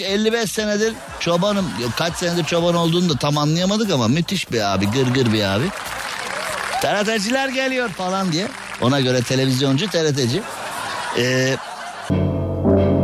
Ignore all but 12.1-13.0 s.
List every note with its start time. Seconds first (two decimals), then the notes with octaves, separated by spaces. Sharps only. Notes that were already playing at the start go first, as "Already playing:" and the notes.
Already playing: F#1 F#2 D3
12.65 F#1 F#2 C#3 G3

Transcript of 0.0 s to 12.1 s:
55 senedir çobanım. Kaç senedir çoban olduğunu da tam anlayamadık ama müthiş bir abi, gırgır bir abi. TRT'ciler geliyor falan diye. Ona göre televizyoncu TRT'ci. Ee,